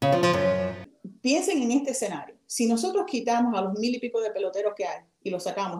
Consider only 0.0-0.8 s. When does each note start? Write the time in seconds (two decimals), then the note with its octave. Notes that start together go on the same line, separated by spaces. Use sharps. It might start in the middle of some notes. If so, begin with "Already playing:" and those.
0.02 C#3
0.12 F3
0.23 F3
0.33 F#2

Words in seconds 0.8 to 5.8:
piensen en este escenario. Si nosotros quitamos a los mil y pico de peloteros que hay y los sacamos